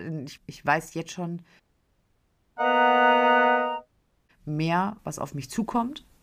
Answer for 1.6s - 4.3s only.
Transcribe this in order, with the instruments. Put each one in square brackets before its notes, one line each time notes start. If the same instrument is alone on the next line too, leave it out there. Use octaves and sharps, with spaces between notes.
[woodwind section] A#3 B3 B4 D#5 F#5 A#5